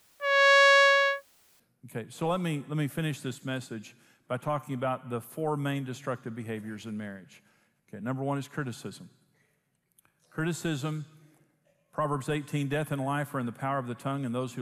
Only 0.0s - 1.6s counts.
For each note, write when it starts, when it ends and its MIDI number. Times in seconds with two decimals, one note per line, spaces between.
0.23 1.16 73